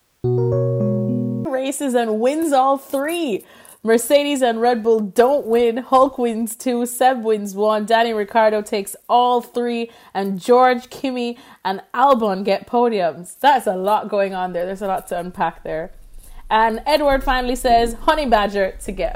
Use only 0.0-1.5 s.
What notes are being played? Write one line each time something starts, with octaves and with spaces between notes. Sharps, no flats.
B2 F#4
A#4
B2 C#5
G#3 C#5
B3